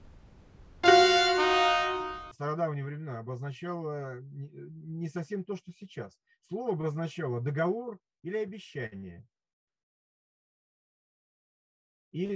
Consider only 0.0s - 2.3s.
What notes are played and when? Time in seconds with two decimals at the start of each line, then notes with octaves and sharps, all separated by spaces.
0.84 F4 F#4 F5
1.38 D#4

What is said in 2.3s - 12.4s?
стародавние времена обозначало не совсем то, что сейчас. Слово обозначало договор или обещание. И